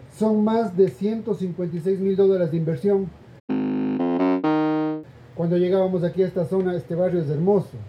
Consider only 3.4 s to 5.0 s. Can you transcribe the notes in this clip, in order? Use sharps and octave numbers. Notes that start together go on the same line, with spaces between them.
G#1
F2
F#2
D#3